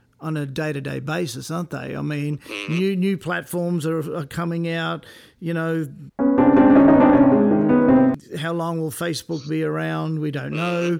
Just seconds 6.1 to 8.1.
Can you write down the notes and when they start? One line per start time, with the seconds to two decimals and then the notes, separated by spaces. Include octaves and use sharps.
6.19 B3 C#4
6.38 C#3 C4 D4
6.56 G#3 C4 D4
6.70 D4
6.75 D#3 C#4 D#4
6.88 C#4 D#4
6.94 B3
7.00 C4 D4
7.13 C3 C#4
7.32 G#3
7.51 D#3
7.69 B3
7.88 C3 C4